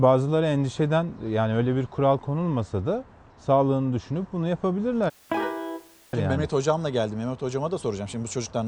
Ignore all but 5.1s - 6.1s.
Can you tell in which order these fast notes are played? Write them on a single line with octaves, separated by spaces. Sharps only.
E4 G#5 G4 A#4 B4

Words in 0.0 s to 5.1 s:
bazıları endişeden yani öyle bir kural konulmasa da sağlığını düşünüp bunu yapabilirler